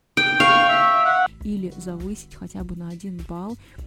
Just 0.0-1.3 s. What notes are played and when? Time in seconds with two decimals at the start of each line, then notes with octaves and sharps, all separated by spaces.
0.17 G5
0.40 F5 C#6
0.69 E5
1.05 F#5